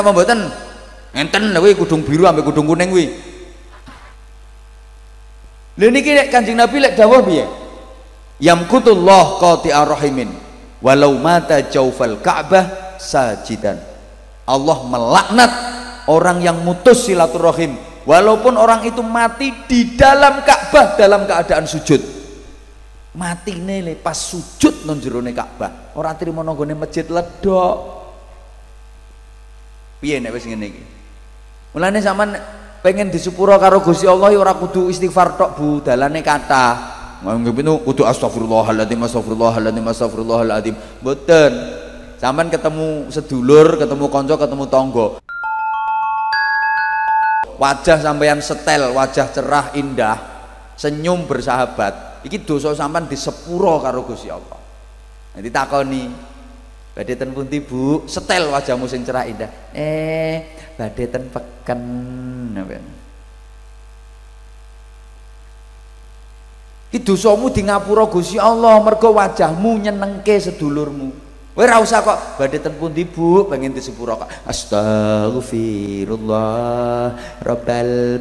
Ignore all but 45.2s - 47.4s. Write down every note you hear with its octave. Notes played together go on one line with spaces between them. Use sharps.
F6
A5
A5
C#6
A5
C#6
A5
F#6 G#6
A5
A5
F#6
A5
A5
F#6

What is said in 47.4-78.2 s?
wajah sampean setel wajah cerah indah. Senyum bersahabat. Iki dosa sampean disepuro karo Gusti Allah. Nanti takoni badhe ten pundi Bu? Setel wajahmu sing cerah indah. Eh badhe ten peken Iki dosamu di ngapura Gusti Allah mergo wajahmu nyenengke sedulurmu. Kowe ora kok badhe ten pundi Bu pengen kok. Astaghfirullah Rabbal